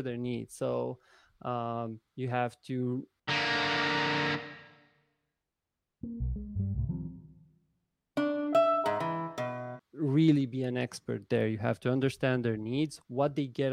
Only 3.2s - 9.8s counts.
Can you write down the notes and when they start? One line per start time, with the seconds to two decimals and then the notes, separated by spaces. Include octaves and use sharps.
3.29 D3 A#3
6.03 A#3
6.20 B1
6.36 G#3
6.55 G2 G3
6.74 C2 A2
6.89 D#3 F3 G3 C4
8.17 D4
8.55 E5
8.86 G#2
9.00 E3
9.38 B2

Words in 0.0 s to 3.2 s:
their needs. So um, you have to